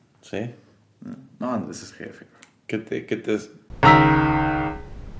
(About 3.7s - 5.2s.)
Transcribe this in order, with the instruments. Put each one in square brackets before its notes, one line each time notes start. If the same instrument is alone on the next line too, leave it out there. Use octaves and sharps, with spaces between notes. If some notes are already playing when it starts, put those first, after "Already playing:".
[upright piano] C#2 D#3 A#5 E6 B6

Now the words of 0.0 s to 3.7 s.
¿Sí? No, Andrés es jefe. ¿Qué te, qué te,